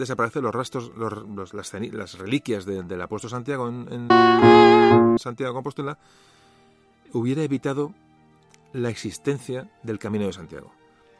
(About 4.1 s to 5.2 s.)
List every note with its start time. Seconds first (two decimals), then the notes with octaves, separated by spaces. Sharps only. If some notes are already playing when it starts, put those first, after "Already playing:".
Already playing: A#2 F#4
4.41 A#2 G#4
4.91 A#2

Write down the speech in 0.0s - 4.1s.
desaparecer los rastros, las, reliquias de, del apóstol Santiago en,